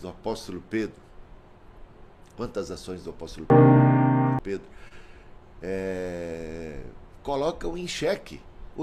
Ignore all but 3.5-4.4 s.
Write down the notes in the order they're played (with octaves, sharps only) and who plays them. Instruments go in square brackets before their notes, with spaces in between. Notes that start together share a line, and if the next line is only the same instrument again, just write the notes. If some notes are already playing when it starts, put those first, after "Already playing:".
Already playing: [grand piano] C3 D#3 A#3 D4 G4